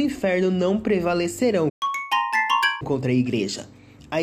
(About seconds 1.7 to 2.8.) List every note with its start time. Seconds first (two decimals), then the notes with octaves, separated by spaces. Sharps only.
1.82 C#6
1.94 C#7
2.12 G#5 A#5 C6 A#6 G7
2.33 A5 A6 B6 C7
2.50 A#5 C6 C#6
2.63 G6 G#6 D7 F#7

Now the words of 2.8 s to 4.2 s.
contra a igreja. A